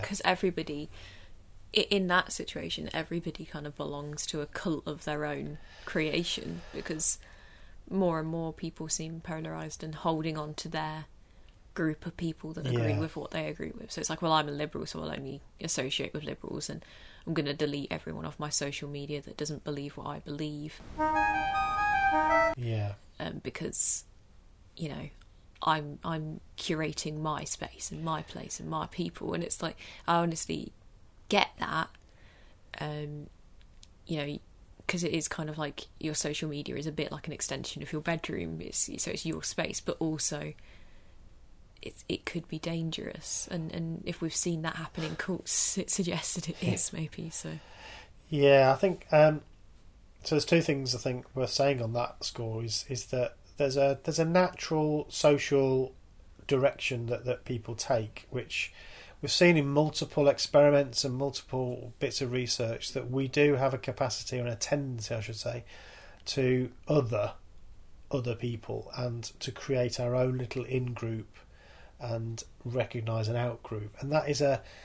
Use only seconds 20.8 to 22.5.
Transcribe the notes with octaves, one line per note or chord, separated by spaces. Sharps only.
D#4
G#5
G5
D#6
G#5
G5
D#4
E5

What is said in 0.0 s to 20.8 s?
because everybody in that situation, everybody kind of belongs to a cult of their own creation because more and more people seem polarized and holding on to their group of people that agree Yeah. with what they agree with. So it's like, well, I'm a liberal, so I'll only associate with liberals, and I'm going to delete everyone off my social media that doesn't believe what I believe.